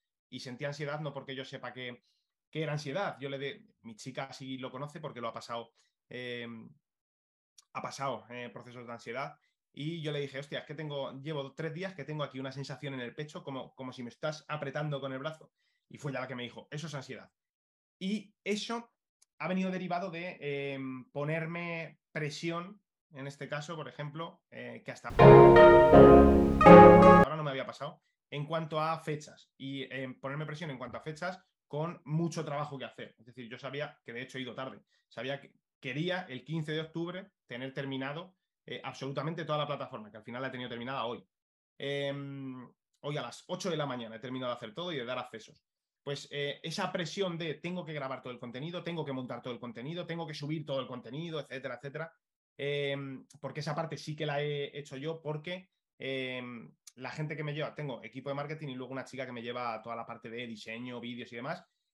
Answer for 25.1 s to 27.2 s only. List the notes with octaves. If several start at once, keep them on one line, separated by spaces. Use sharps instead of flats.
C#2 C#3 F3 G#3 F4 A#4
A#4 D#5
C#2 C#3 F3 G#3
D#5
G#2 F3 G#3 G#4 C#5
G#4 C#5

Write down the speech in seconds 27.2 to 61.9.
ahora no me había pasado, en cuanto a fechas. Y em, ponerme presión en cuanto a fechas con mucho trabajo que hacer. Es decir, yo sabía que de hecho he ido tarde. Sabía que quería el 15 de octubre tener terminado eh, absolutamente toda la plataforma, que al final la he tenido terminada hoy. Em, hoy a las 8 de la mañana he terminado de hacer todo y de dar accesos. Pues eh, esa presión de tengo que grabar todo el contenido, tengo que montar todo el contenido, tengo que subir todo el contenido, etcétera, etcétera. Em, porque esa parte sí que la he hecho yo porque em, la gente que me lleva, tengo equipo de marketing y luego una chica que me lleva toda la parte de diseño, vídeos y demás.